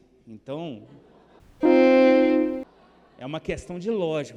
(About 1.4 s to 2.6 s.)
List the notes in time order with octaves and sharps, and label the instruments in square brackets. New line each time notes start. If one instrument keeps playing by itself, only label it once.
[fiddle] C4 [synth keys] D#4 F4